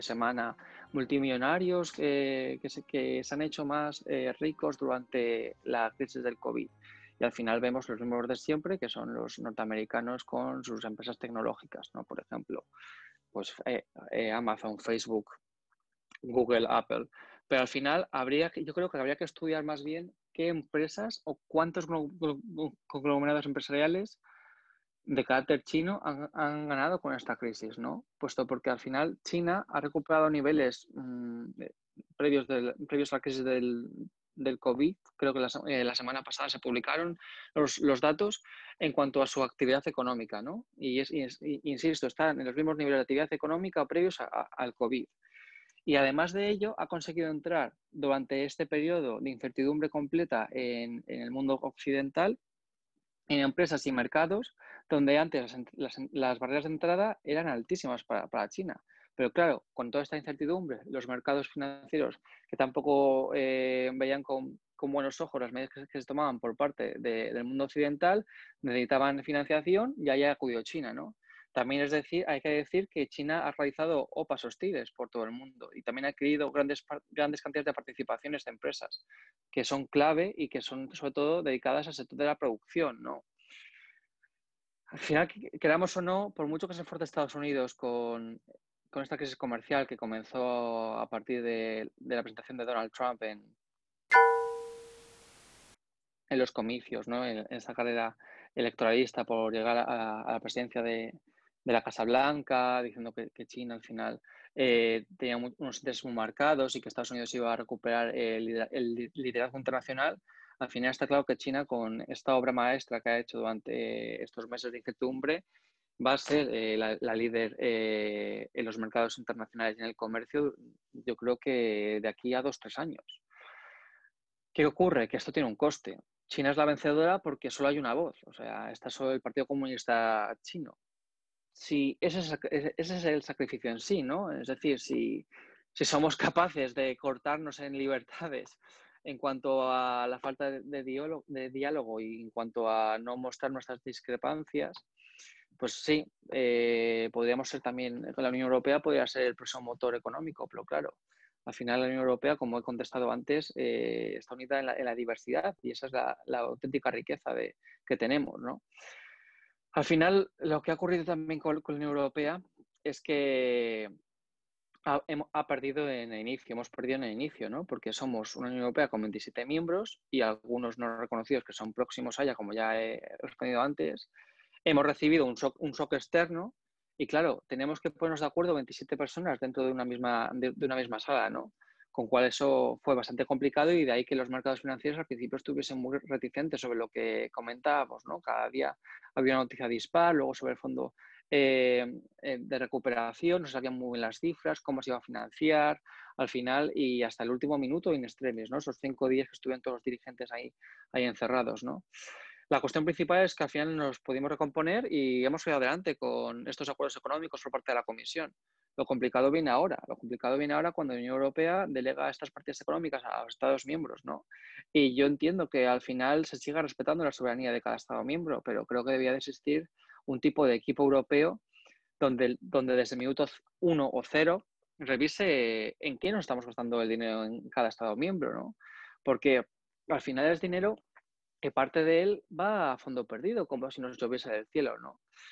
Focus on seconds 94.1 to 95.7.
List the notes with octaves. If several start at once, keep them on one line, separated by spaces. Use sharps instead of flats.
A#4 G5 B5 F#6 A6 C7